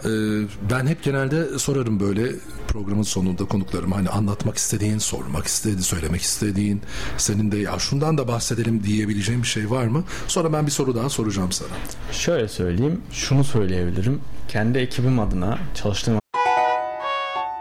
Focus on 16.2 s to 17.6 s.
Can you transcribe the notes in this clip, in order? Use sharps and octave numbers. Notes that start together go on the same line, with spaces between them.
B4 G#5 B5
F#5 A5
D#5 F#5
C#5
F#5 A5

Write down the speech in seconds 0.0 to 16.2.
e, ben hep genelde sorarım böyle programın sonunda konuklarıma hani anlatmak istediğin, sormak istediğin, söylemek istediğin, senin de ya şundan da bahsedelim diyebileceğin bir şey var mı? Sonra ben bir soru daha soracağım sana. Şöyle söyleyeyim, şunu söyleyebilirim. Kendi ekibim adına, çalıştığım